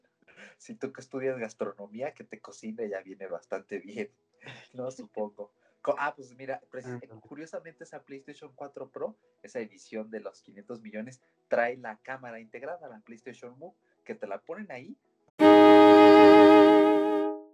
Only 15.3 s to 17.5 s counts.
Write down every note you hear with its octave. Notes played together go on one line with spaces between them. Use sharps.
D#4 G#4